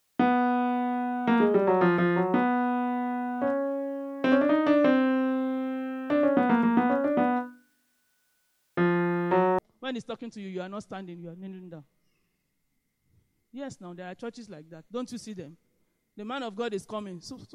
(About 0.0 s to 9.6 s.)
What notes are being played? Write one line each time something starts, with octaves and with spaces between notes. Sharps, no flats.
B3
A#3
G#3
G3
F#3
F3
F3
F#3
B3
C#4
C4
C#4
D4
D#4
D4
C4
D4
C#4
B3
A#3
A#3
B3
C#4
D4
B3
F3
F#3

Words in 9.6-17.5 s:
When he's talking to you, you are not standing, you are kneeling down. Yes, now there are churches like that. Don't you see them? The man of God is coming. So